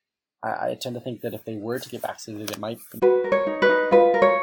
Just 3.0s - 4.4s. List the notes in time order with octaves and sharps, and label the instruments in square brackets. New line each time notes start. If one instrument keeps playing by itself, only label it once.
[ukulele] F#4 B4
A#4
C#5
D#4
B4
D#4
F4 B4
A#4
C#5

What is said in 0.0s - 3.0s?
I, I, tend to think that if they were to get vaccinated, it might it